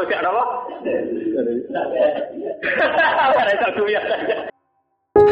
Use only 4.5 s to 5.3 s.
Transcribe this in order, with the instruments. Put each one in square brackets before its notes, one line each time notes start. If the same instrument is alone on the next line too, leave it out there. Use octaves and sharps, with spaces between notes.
[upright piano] G#4